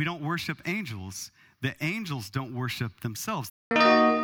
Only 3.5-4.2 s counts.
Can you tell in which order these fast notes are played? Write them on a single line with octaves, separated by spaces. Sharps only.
A#3 D#4 D#5 F#4